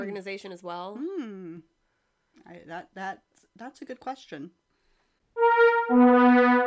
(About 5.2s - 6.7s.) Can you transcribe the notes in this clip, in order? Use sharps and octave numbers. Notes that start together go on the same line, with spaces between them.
A#4
B3